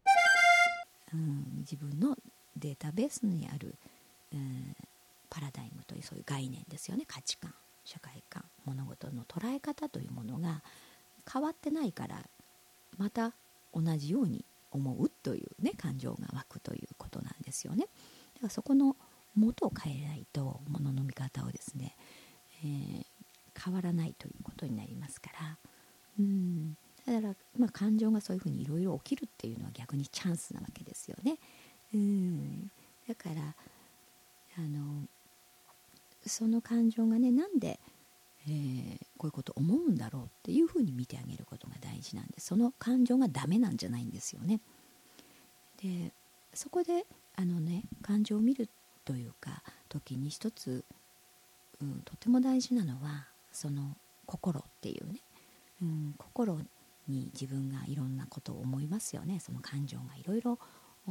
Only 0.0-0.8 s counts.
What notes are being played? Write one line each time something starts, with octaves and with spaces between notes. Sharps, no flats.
G5
F5
G6
F5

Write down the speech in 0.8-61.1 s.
うん、自分のデータベースにある、うん、パラダイムというそういう概念ですよね価値観社会観物事の捉え方というものが変わってないからまた同じように思うというね感情が湧くということなんですよね。だからそこの元を変えないと物の見方をですね、えー、変わらないということになりますからうんだから、まあ、感情がそういうふうにいろいろ起きるっていうのは逆にチャンスなわけですよね。うんだからあのその感情がねなんで、えー、こういうこと思うんだろうっていうふうに見てあげることが大事なんでその感情がダメなんじゃないんですよね。でそこであのね感情を見るというか時に一つ、うん、とても大事なのはその心っていうね、うん、心に自分がいろんなことを思いますよね。その感情がいろいろ